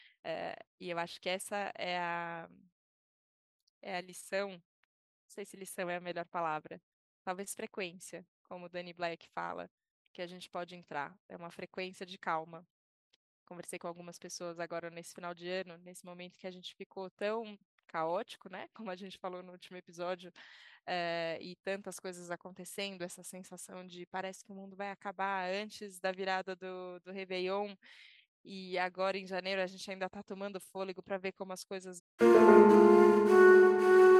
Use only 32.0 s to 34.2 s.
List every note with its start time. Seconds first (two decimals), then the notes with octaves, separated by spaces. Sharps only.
32.21 A#3 F4
32.35 A3
32.48 G#3
32.69 E4
32.74 F4
33.27 F#4
33.80 F#4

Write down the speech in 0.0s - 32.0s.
É, e eu acho que essa é a, é a lição, não sei se lição é a melhor palavra, talvez frequência, como o Danny Black fala, que a gente pode entrar. É uma frequência de calma. Conversei com algumas pessoas agora nesse final de ano, nesse momento que a gente ficou tão caótico, né? Como a gente falou no último episódio, é, e tantas coisas acontecendo, essa sensação de parece que o mundo vai acabar antes da virada do, do Réveillon, e agora em janeiro a gente ainda está tomando fôlego para ver como as coisas